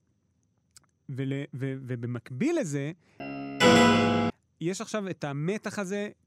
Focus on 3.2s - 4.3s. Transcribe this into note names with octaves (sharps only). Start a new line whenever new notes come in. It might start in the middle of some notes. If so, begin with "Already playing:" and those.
Already playing: C#2
A#1 G#2 E3 G#3 B4
B4